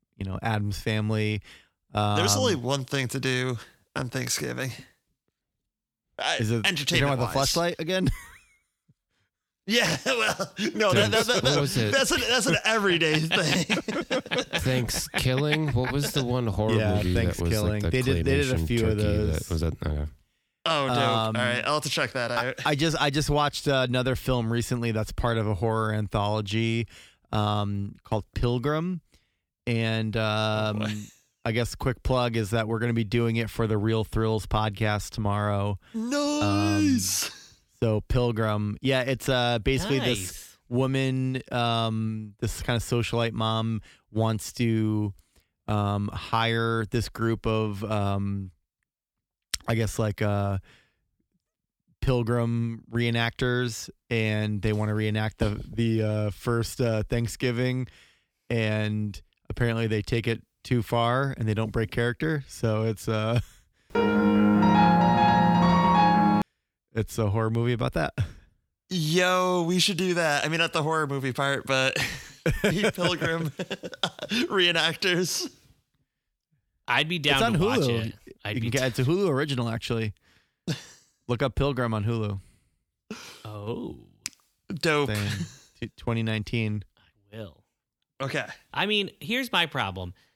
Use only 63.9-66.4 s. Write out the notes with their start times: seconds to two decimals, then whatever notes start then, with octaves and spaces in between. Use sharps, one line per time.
63.95 G#2 A#4
64.15 G#2
64.35 G#2
64.55 F3
64.62 A#5
64.75 F3 G#5
64.94 A#2
65.01 A#5
65.14 F3 G#5
65.28 A#5
65.34 F3
65.55 F3 A#5
65.62 C#6
65.69 A#5
65.74 F3 C#6
65.84 A#5
65.94 G#2 G#5
66.14 G#2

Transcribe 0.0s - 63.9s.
you know Addams Family. Um, There's only one thing to do on Thanksgiving. Is it entertainment? you know entertainment about the flashlight again? Yeah, well, no, that, that, that, What was it? that's an that's an everyday thing. Thanks killing. What was the one horror Yeah, movie that was Thanksgilling. like the They did- they did a few of those. That, was that? Okay. Oh, dope! Um, All right, I'll have to check that out. I just I just watched another film recently that's part of a horror anthology um, called Pilgrim, and um, boy. I guess quick plug is that we're going to be doing it for the Real Thrills podcast tomorrow. nice. So Pilgrim, yeah, it's uh basically this woman, um, this kind of socialite mom wants to um, hire this group of, um, I guess, like uh, pilgrim reenactors, and they want to reenact the the uh, first uh, Thanksgiving, and apparently they take it too far and they don't break character, so it's uh